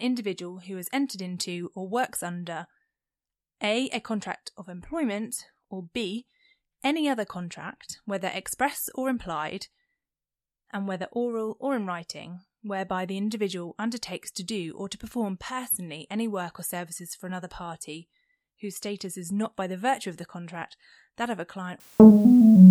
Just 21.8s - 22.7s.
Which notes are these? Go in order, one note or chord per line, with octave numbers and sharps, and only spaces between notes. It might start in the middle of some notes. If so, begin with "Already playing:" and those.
A3
G#3
B3
A3
F#3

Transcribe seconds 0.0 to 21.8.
individual who has entered into or works under A. a contract of employment, or B any other contract, whether express or implied, and whether oral or in writing, whereby the individual undertakes to do or to perform personally any work or services for another party whose status is not by the virtue of the contract that of a client